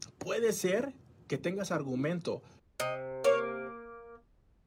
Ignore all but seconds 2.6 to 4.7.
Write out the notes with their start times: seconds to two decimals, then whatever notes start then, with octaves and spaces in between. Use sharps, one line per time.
2.80 C3 D#5
3.24 A#3 C#5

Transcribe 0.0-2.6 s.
puede ser que tengas argumento,